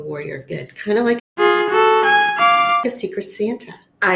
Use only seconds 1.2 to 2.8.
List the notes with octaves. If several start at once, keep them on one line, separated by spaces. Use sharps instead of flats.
F4 G#4
F#4 A4
G#5
F5 D6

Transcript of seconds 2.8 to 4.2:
a secret Santa. I